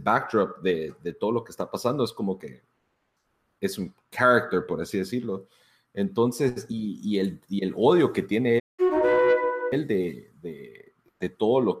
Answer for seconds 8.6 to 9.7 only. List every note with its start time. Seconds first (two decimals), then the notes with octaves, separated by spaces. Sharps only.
8.79 F#4
8.91 D#4
9.02 B4